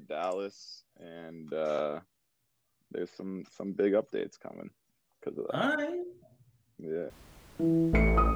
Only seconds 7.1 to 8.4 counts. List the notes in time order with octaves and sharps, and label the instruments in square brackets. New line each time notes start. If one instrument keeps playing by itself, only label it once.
[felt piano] E3
[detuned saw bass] A1 [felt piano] A3 C#7
[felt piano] D#6